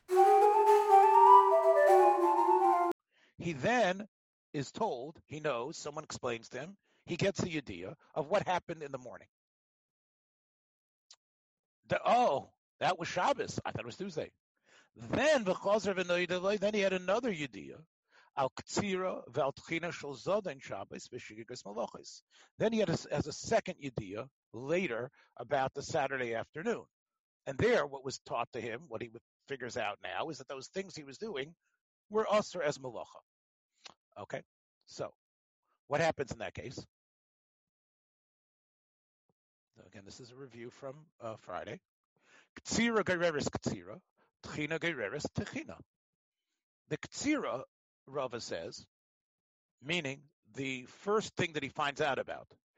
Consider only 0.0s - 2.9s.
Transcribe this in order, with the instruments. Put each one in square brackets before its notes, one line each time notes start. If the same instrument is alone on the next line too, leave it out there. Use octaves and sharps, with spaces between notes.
[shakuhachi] F#4
[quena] G5
[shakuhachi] G#4
[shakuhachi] G#4 A#4 [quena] G#5
[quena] A5
[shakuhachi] G#4 [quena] A5
[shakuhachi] G4 [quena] G5
[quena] A5
A#5
B5
E5
E5
D5
[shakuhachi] F#4 [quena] G5
[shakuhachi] F4 [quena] G#5
[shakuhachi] F4 [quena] A5
[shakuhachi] F4 [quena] A#5
[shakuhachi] F#4 [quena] A5
[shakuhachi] F#4 [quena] G5
[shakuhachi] F4
[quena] F5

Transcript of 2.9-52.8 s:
He then is told, he knows, someone explains to him, he gets the idea of what happened in the morning. The, oh, that was Shabbos. I thought it was Tuesday. Then then he had another idea. Al Ktsira Valtchina Shalzoden Shabbos Vishigas Malachis. Then he had a, a second idea later about the Saturday afternoon. And there, what was taught to him, what he figures out now, is that those things he was doing were usher as malacha. Okay, so what happens in that case? Again, this is a review from uh, Friday. Ktsira gereris ktsira, tchina gereris tchina. The ktsira, Rava says, meaning the first thing that he finds out about,